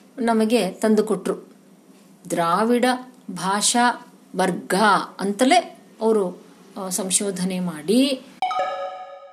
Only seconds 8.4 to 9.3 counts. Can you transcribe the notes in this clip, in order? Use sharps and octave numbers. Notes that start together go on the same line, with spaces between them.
F#5
D#6
C#5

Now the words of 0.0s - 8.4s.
ನಮಗೆ ತಂದುಕೊಟ್ರು. ದ್ರಾವಿಡ ಭಾಷಾ ವರ್ಗ ಅಂತಲೇ ಅವರು ಸಂಶೋಧನೆ ಮಾಡಿ,